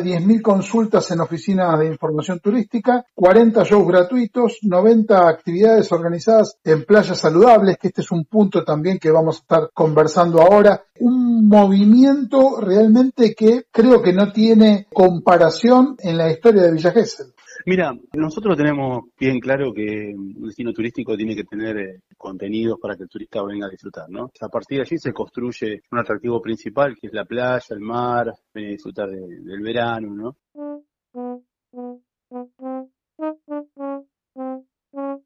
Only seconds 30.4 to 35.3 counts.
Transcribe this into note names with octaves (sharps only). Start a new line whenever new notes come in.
D4
B3
B3
B3
C4
D#4
D4
C#4
C4
C#4